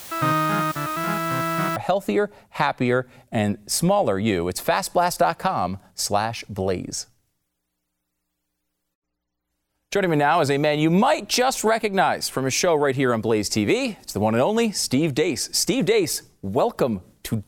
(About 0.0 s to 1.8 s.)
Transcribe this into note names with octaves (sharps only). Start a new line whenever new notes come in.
E4
C3 D#3 D#4
F3 G#3
D3 E4
D#4
E3 E4
F3 G#3
C3
D#3 F#3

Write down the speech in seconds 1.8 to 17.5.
a healthier, happier, and smaller you. It's fastblast.com slash blaze. Joining me now is a man you might just recognize from his show right here on Blaze TV. It's the one and only Steve Deace. Steve Deace, welcome to